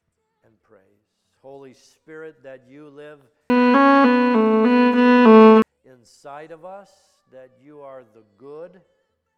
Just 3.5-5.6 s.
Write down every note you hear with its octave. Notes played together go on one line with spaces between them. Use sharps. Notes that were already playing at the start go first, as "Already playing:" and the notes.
Already playing: B3
C#4
B3
A3
B3
B3
A3